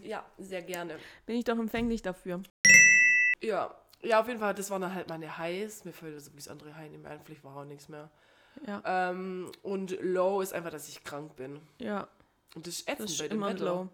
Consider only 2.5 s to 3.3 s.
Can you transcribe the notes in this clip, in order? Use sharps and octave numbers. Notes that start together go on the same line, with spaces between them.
B6 C7 E7